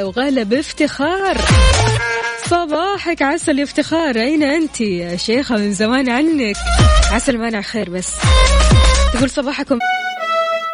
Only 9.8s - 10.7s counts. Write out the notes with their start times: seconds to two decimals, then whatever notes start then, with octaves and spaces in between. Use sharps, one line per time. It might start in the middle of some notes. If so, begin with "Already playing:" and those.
Already playing: F#5
10.21 E5